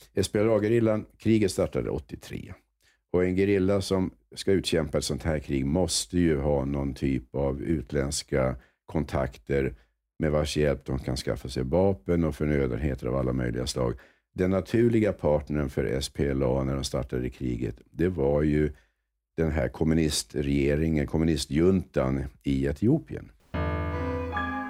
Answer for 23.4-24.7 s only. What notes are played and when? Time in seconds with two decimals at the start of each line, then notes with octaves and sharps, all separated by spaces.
23.54 G1 E2
23.92 C4 B4
24.32 G#3 C4 G#5 D6 G#6